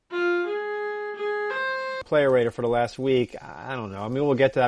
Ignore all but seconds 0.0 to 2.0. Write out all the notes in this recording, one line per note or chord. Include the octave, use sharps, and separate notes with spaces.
F4
G#4
G#4
C5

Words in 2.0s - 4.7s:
player radar for the last week. I don't know. I mean, we'll get to that.